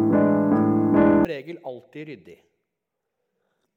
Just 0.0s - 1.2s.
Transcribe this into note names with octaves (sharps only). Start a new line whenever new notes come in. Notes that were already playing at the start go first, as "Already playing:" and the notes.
Already playing: A2 E3 G#3 D4
E3 G#3 D4
A2
E3 G#3 D4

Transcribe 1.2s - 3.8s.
regel alltid ryddig.